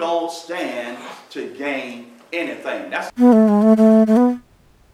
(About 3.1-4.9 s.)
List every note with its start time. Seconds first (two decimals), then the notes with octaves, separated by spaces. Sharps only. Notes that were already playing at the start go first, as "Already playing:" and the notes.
3.18 B3
3.32 A3
3.48 G#3
3.62 A3
3.77 A3
4.07 A3
4.17 B3